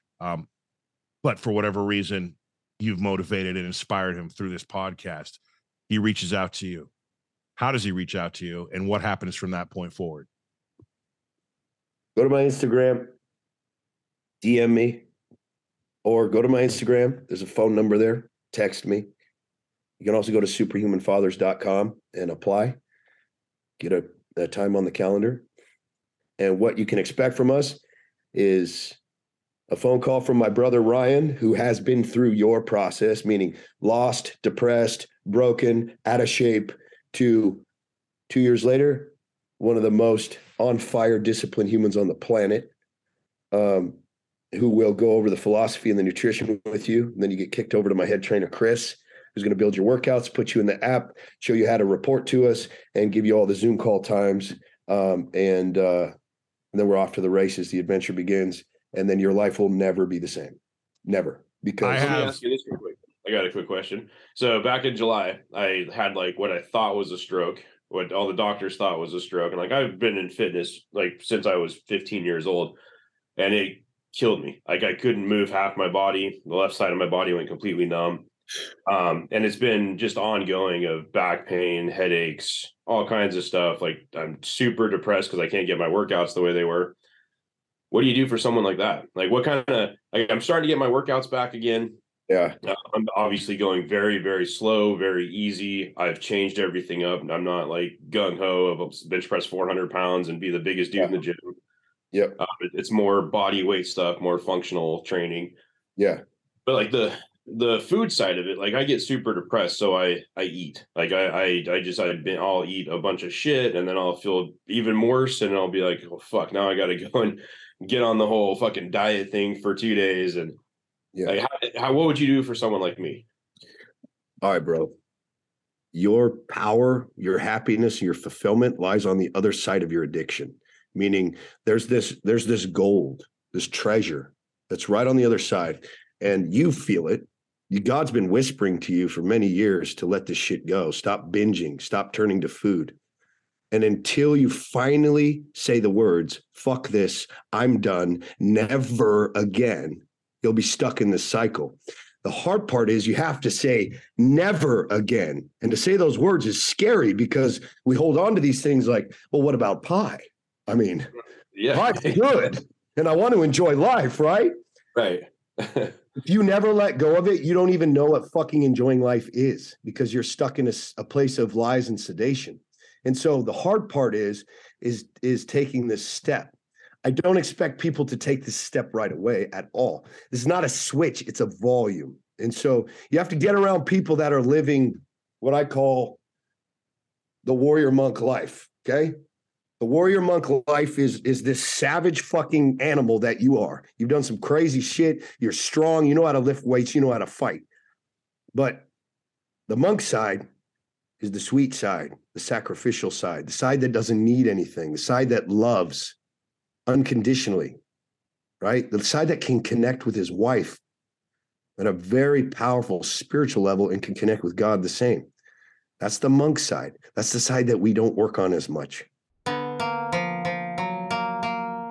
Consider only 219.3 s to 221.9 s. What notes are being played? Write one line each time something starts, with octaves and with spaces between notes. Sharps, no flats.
D3 B3
A#3
F3
F3
F#3
A#3
A#3